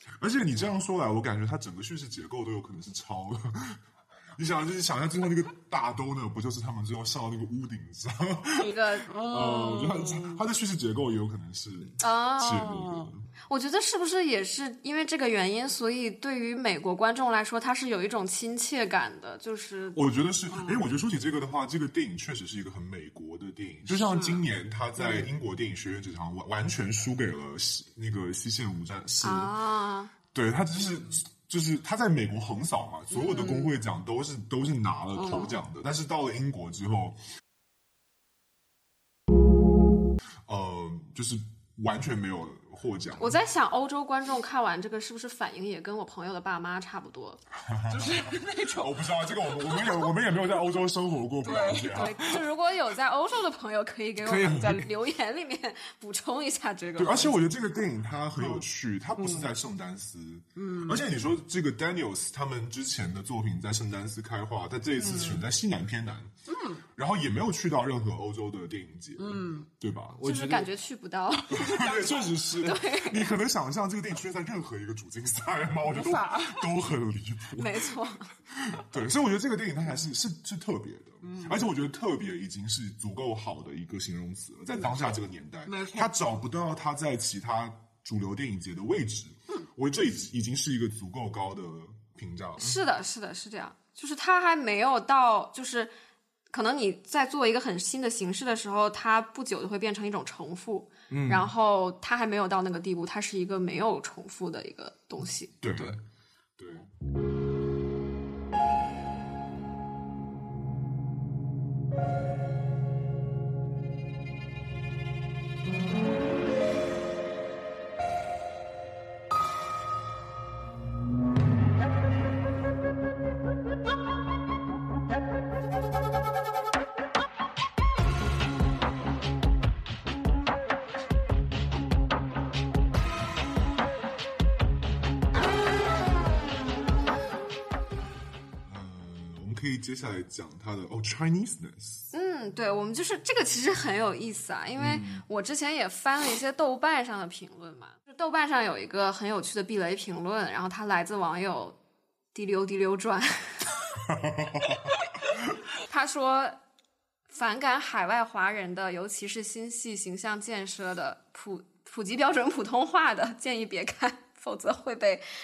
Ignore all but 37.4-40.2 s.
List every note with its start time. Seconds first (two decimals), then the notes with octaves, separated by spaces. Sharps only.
39.28 C2 F3 G#3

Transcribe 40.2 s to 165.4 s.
呃，就是完全没有。获奖，我在想，欧洲观众看完这个是不是反应也跟我朋友的爸妈差不多？就是那种，我不知道这个，我们我们也我们也没有在欧洲生活过，不了解。对，就如果有在欧洲的朋友，可以给我们在留言里面补充一下这个。对，而且我觉得这个电影它很有趣，它不是在圣丹斯，嗯，而且你说这个 Daniels 他们之前的作品在圣丹斯开画，但这一次选在西南偏南，嗯，然后也没有去到任何欧洲的电影节，嗯，对吧？就是感觉去不到，对，确实是。对，你可能想象这个电影出现在任何一个主竞赛吗？我觉得都很离谱。没错，对，所以我觉得这个电影它还是是是特别的，嗯而且我觉得特别已经是足够好的一个形容词了，在当下这个年代，没错他找不到他在其他主流电影节的位置，我觉得这已已经是一个足够高的评价了。是的，是的，是这样，就是他还没有到，就是。可能你在做一个很新的形式的时候，它不久就会变成一种重复，嗯，然后它还没有到那个地步，它是一个没有重复的一个东西，对。对。对。接下来讲他的哦，Chineseness。嗯，对，我们就是这个，其实很有意思啊，因为我之前也翻了一些豆瓣上的评论嘛，就豆瓣上有一个很有趣的避雷评论，然后它来自网友滴溜滴溜转，他说反感海外华人的，尤其是新系形象建设的普普及标准普通话的，建议别看，否则会被。